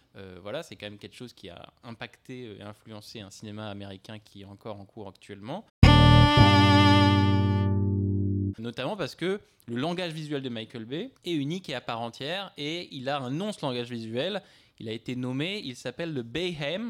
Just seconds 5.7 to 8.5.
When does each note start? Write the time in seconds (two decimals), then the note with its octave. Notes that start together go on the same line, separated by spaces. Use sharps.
5.83 D#1 D4
6.37 G2 A#2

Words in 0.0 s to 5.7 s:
Euh, voilà, c'est quand même quelque chose qui a impacté euh, et influencé un cinéma américain qui est encore en cours actuellement.